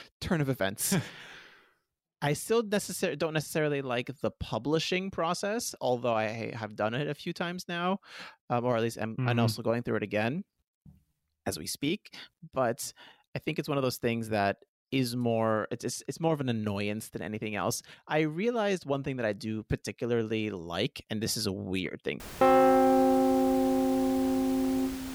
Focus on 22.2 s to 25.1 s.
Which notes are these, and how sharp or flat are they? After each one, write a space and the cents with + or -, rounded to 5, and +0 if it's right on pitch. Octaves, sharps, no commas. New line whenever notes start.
C4 +10 F#4 +0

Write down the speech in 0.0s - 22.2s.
turn of events. I still necessar- don't necessarily like the publishing process, although I have done it a few times now, um, or at least I'm, I'm Mhm. also going through it again as we speak. But I think it's one of those things that is more it's, it's more of an annoyance than anything else. I realized one thing that I do particularly like, and this is a weird thing